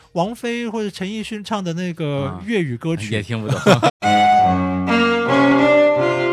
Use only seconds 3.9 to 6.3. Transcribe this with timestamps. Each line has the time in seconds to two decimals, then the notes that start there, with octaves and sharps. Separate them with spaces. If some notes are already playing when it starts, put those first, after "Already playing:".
4.03 G#2 F#5
4.41 F#2
4.87 A#3
5.25 C3 C#4
5.59 D4
5.95 C3 F4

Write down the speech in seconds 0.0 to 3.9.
王菲或者陈奕迅唱的那个啊粤语歌曲也曲，听不懂，